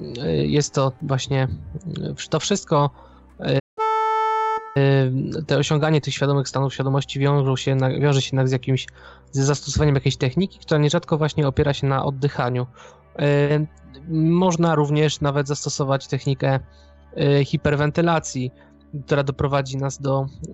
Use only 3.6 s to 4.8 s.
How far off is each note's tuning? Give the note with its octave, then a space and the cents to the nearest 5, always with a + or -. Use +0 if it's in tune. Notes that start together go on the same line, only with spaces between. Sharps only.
A4 +0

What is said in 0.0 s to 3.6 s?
jest to właśnie, to wszystko